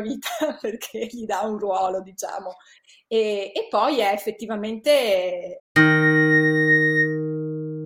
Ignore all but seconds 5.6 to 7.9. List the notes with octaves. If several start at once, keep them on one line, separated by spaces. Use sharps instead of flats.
D#3 A#6